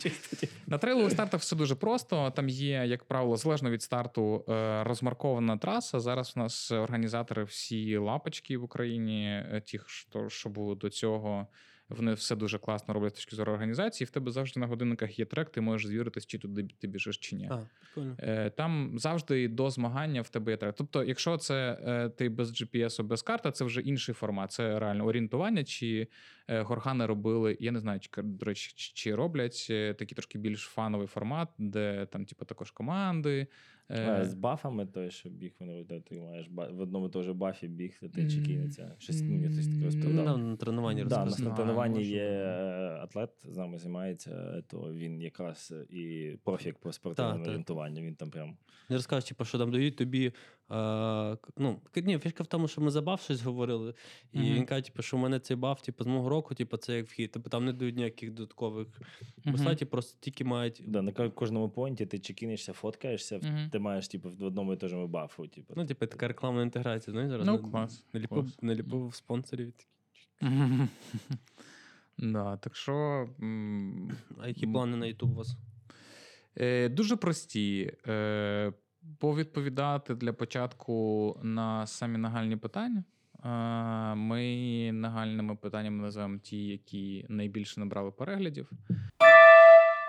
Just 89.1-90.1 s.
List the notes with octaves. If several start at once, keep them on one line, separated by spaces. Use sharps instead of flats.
E5 D6 A6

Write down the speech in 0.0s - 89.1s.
Чисто. На трейлових стартах все дуже просто. Там є, як правило, залежно від старту, е, розмаркована траса. Зараз у нас організатори всі лапочки в Україні, е, ті, що, що були до цього. Вони все дуже класно роблять з точки зору організації. В тебе завжди на годинниках є трек, ти можеш звіритись, чи туди ти біжиш, чи ні. А, прикольно. Е, Там завжди до змагання в тебе є трек. Тобто, якщо це е, ти без GPS, без карти, це вже інший формат. Це реально орієнтування. Чи е, горгани робили, я не знаю, чи до речі, чи- роблять такий трошки більш фановий формат, де там, типу, також команди. Е, з бафами той, що біг, вони ти маєш ба- в одному теж бафі біг, ти Мгм. чекінеться. Щось мені хтось таке Ну, розповідав. нам на тренуванні Да, нас на тренуванні є е, атлет, з нами займається, то він якраз і профік по спортивному орієнтуванню. Він там прям Не розкажеш, типу, що там дають тобі. Е, ну, ні, фішка в тому, що ми за баф щось говорили. І Мгм. він каже, типу, що в мене цей баф, типу, з мого року, типу, це як вхід. Типу, там не дають ніяких додаткових Мгм. посадів, просто тільки мають. да, на кожному поінті ти чекінишся, фоткаєшся, Мгм. ти маєш типу, в одному і тому бафу. Типу. Ну, типу, така рекламна інтеграція, знаєш, зараз Ну, на- клас, наліпив, клас. наліпив спонсорів. Да, так що. А які плани на YouTube у вас? Е, дуже прості. Е, повідповідати для початку на самі нагальні питання. Е, ми нагальними питаннями називаємо ті, які найбільше набрали переглядів.